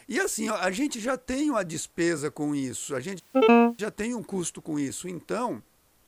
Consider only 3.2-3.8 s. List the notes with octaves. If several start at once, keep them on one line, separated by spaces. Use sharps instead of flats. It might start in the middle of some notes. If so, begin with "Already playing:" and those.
C4
A4
A#3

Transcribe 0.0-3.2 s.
E assim, a gente já tem uma despesa com isso, a gente